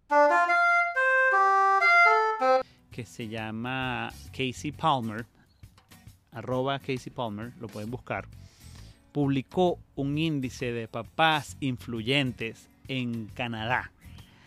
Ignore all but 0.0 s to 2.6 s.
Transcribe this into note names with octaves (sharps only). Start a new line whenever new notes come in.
D4
F4
F5
C5
G4
F5
A4
C4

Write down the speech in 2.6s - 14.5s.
que se llama Casey Palmer, arroba Casey Palmer, lo pueden buscar, publicó un índice de papás influyentes en Canadá